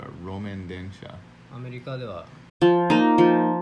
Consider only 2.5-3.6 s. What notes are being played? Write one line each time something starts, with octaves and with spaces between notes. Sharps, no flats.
F3
A#3 D#4
F3